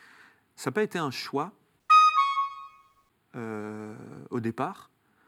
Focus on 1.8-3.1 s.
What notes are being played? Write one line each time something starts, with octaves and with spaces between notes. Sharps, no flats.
D#6
C#6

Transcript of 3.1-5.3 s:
euh, au départ,